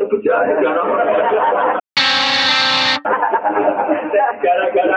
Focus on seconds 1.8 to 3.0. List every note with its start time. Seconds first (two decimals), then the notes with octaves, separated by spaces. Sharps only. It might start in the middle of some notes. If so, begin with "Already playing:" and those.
1.98 C4 C#4
2.48 C4 D4